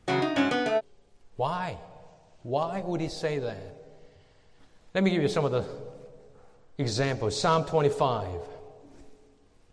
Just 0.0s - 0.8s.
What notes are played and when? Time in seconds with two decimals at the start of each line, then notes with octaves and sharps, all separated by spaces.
0.08 E2 C#3 F#3 F#4
0.22 D#4
0.36 G#2 F#3 C#4
0.51 B3
0.66 A3